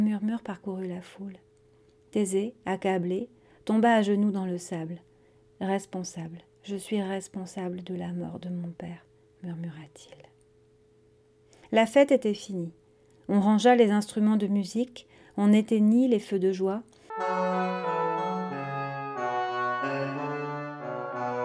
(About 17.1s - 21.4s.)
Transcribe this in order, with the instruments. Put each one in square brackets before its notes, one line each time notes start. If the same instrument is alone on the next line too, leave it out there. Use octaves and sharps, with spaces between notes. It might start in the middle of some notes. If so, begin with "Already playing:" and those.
Already playing: [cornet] A4
[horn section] F#3
[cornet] B4
[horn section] E3 [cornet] A4
[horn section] F#3
[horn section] C#3 [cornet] G#4
[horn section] B2 [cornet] F#4
[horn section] B2
[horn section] C#3 [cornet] D4
[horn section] D3 [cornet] D4
[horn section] B2 [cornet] C#4
[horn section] B2 [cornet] B3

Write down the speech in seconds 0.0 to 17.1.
murmure parcourut la foule. Thésée, accablé, tomba à genoux dans le sable. Responsable, je suis responsable de la mort de mon père, murmura-t-il. La fête était finie. On rangea les instruments de musique, on éteignit les feux de joie.